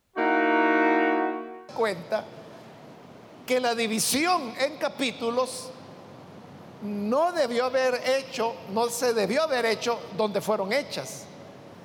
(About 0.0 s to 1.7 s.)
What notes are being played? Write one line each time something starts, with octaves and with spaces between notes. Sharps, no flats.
A#3 D#4 E4 F#4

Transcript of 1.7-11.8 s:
cuenta que la división en capítulos no debió haber hecho, no se debió haber hecho donde fueron hechas,